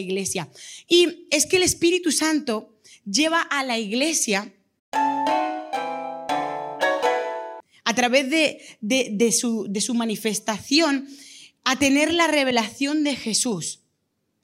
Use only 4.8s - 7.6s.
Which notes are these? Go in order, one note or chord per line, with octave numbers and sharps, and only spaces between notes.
C#3 A5
D#4 F4 F#4
E3 C4 G5
D3 E3 F3
D#4 F#4 C#5 A#5
E4 F#4 A4 B4